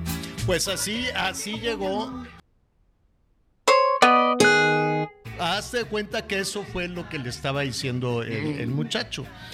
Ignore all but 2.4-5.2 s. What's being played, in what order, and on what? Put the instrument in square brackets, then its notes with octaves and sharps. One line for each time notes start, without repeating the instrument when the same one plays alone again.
[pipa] C5 C#5
[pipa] B3 [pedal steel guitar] D5 D#5 B5
[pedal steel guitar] D#3 F#6 [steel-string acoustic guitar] G#4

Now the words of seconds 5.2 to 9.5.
Hazte cuenta que eso fue lo que le estaba diciendo el, muchacho